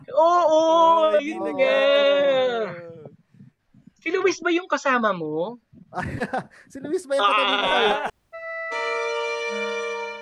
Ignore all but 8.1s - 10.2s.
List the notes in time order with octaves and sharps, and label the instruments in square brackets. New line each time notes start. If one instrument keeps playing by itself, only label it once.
[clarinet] E5
[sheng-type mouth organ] A#4 D6 [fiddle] D5
[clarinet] A#5
G#3